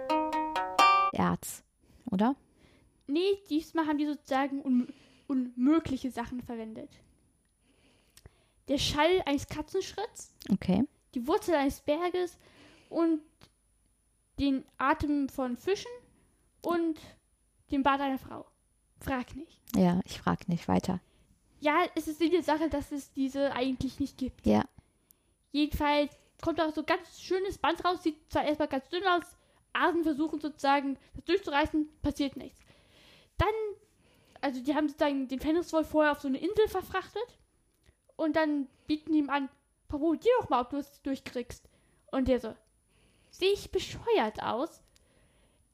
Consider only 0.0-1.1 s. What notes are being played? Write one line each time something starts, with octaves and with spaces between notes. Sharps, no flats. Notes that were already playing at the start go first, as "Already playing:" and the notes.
Already playing: C4
D#4
D#4
F#3
F#3 G4